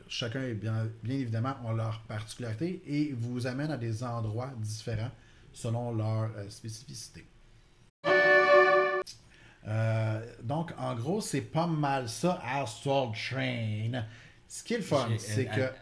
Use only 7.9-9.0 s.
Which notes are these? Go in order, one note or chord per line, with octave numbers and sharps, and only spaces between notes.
F#4 D5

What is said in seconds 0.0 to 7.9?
Chacun, bien, bien évidemment, ont leur particularité et vous amènent à des endroits différents selon leur euh, spécificité.